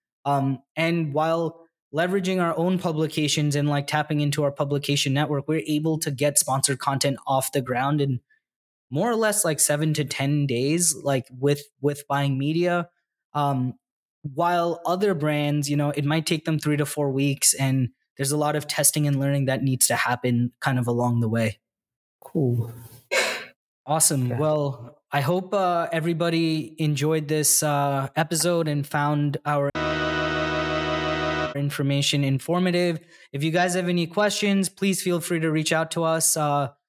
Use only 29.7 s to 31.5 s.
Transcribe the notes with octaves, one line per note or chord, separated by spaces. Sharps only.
D#2 B3 D#4 E4 F#4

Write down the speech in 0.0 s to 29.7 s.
Um, and while leveraging our own publications and like tapping into our publication network, we're able to get sponsored content off the ground in more or less like seven to 10 days, like with, with buying media. Um, while other brands, you know, it might take them three to four weeks and there's a lot of testing and learning that needs to happen kind of along the way. Cool. Awesome. Okay. Well, I hope uh, everybody enjoyed this uh, episode and found our